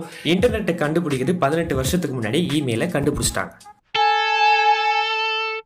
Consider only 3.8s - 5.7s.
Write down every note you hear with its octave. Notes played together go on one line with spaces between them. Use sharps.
A4 G#5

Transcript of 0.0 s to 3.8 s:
இன்டர்நெட்டை கண்டுபிடிக்கிறது பதினெட்டு வருஷத்துக்கு முன்னாடி இமெயிலை கண்டுபிடிச்சிட்டாங்க.